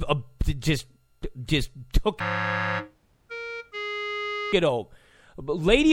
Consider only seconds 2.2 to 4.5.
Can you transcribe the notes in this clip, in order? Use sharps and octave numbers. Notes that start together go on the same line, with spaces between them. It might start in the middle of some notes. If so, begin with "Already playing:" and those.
Already playing: G#2 F3 C#5
A#4
G#4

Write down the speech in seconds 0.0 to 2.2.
uh, just just took